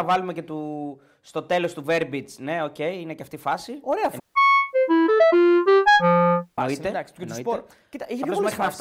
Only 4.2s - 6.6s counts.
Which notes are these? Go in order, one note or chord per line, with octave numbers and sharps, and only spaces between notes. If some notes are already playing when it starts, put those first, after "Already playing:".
C#6
C5
E4
A4
E5
F4
G4
G#5
F3